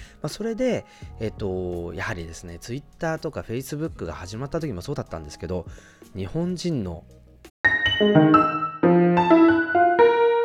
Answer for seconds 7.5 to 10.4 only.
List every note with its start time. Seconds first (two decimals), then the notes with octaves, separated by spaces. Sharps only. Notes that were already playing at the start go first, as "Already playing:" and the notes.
7.65 A#6
7.86 F#7
8.00 G#3
8.15 D#3
8.34 E6
8.83 F3
9.17 A5
9.30 E4
9.48 F#6
9.75 F4
9.99 A#4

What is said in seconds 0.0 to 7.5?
あ、それで、えっ、と、やはりですね、Twitter とか Facebook が始まった時もそうだったんですけど、日本人の